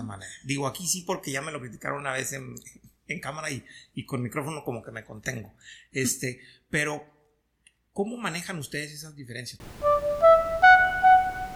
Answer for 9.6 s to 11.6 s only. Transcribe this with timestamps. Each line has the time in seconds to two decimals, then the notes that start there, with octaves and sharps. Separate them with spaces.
9.83 D5
10.23 E5
10.63 F#5
11.03 F#5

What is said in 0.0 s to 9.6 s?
manera. Digo aquí sí porque ya me lo criticaron una vez en, en cámara y, y con micrófono como que me contengo. Este, pero, ¿cómo manejan ustedes esas diferencias?